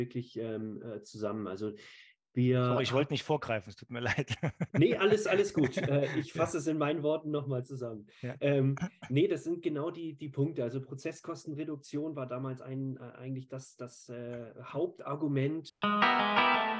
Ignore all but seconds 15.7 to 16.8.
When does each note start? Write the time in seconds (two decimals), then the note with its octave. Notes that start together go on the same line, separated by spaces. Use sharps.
15.83 G#3
16.02 B3 E4 G4 A#4
16.19 G#3
16.36 B3 E4 G4 A#4
16.54 A3